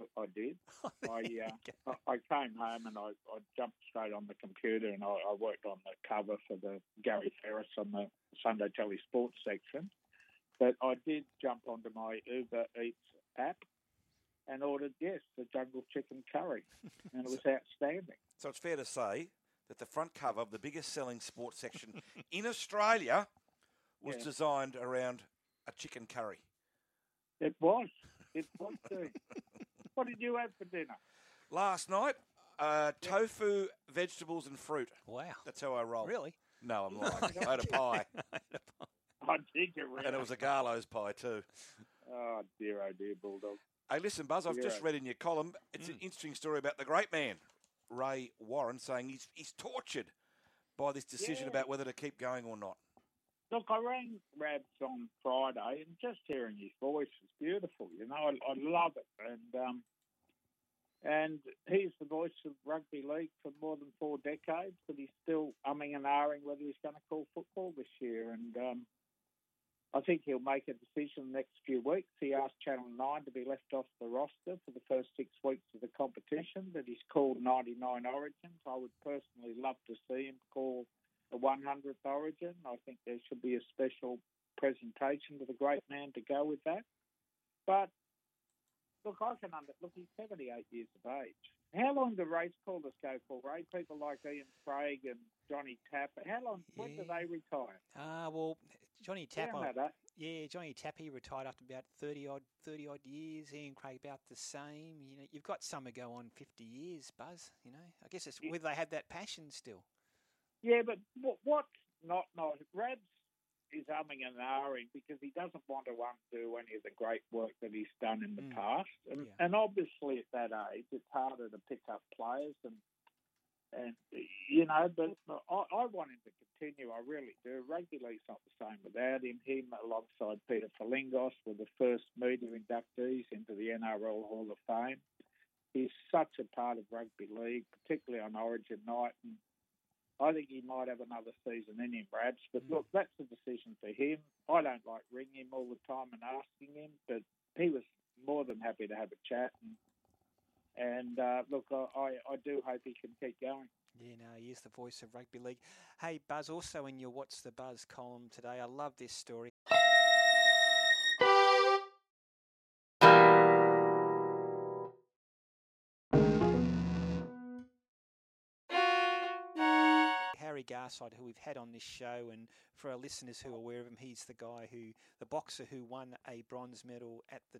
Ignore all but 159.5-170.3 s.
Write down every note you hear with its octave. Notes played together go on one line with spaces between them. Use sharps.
E5 F5 A#6
G4 B4
B2 E3 G3 A#3
B1 D#3 G#3 A3 D4
D#2 B2 F3 F4 G#4
B3
F4 F#4
D#4 C#5 F#5 A#5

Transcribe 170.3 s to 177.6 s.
Harry Garside, who we've had on this show, and for our listeners who are aware of him, he's the guy who, the boxer who won a bronze medal at the